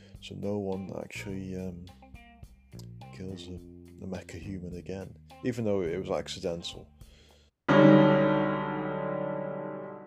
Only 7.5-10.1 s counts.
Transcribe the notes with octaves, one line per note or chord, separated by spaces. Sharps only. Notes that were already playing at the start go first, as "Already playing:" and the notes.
B1 D3 G3 C#4 D#4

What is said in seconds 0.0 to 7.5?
so no one actually um, kills a, a mecha human again, even though it was accidental.